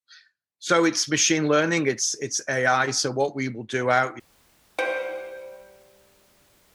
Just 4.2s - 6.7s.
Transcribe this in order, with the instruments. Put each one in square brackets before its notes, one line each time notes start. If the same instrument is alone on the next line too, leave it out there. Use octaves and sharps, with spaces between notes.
[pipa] G3 C5 F#5 G5